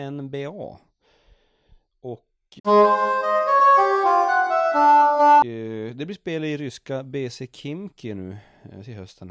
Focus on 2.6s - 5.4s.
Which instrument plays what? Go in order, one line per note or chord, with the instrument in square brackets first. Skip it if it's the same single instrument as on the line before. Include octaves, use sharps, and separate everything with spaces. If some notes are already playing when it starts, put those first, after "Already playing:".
[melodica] G#3
C5
D#5
C#5
C#5
G4
F4
F#5
E5
D4
D4